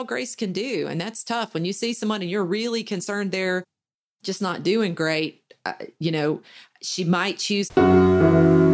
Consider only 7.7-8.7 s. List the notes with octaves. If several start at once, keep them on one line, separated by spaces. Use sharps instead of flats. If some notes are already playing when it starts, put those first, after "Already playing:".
F#2 F#4
E3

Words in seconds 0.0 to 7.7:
Grace can do, and that's tough when you see someone and you're really concerned they're just not doing great. Uh, you know, she might choose